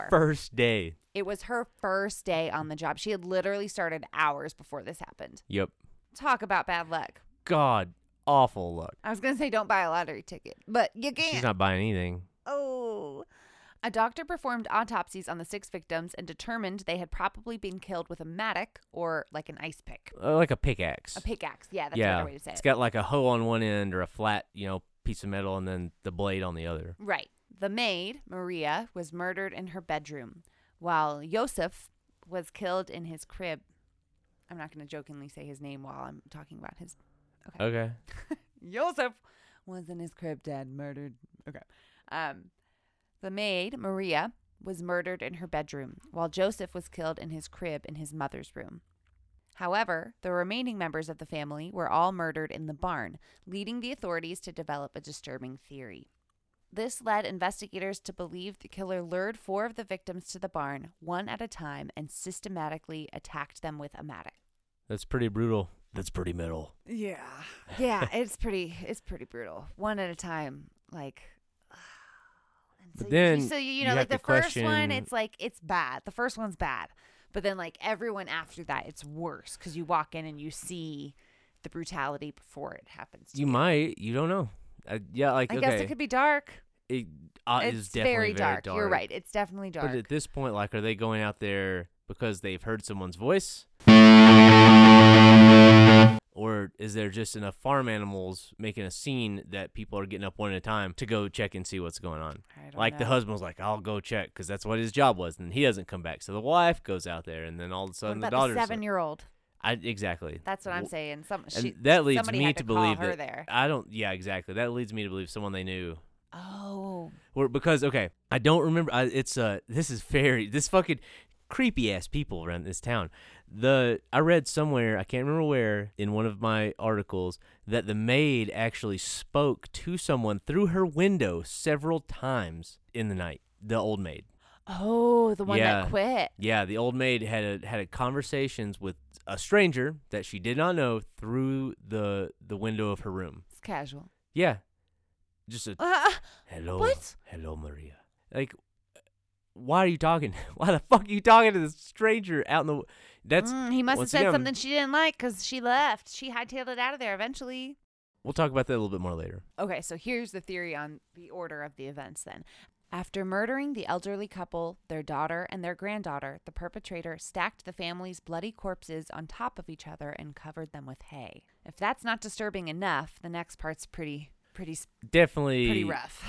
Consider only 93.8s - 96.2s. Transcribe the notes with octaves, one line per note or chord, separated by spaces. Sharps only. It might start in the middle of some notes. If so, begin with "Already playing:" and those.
A2 A3